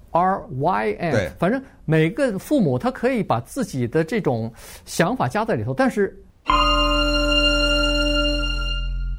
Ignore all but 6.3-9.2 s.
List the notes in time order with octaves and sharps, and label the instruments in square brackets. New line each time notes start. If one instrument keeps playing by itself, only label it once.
[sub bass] F1 [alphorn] D4 [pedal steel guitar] C6 D#6 [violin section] F6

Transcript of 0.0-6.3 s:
R Y N，反正每个父母他可以把自己的这种 想法加在里头，但是